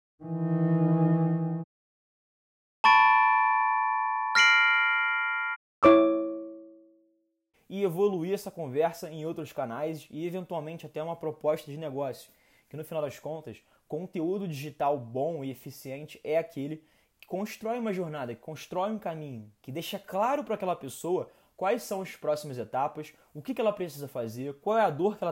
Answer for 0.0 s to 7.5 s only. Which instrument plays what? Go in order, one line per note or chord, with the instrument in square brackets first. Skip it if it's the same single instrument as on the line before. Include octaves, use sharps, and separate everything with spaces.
[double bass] D#3 E3
[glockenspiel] A5 B5 C#6 A6 D7
F6 A#6 C7 D7 F#7
[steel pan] E4 C#5 D6 E6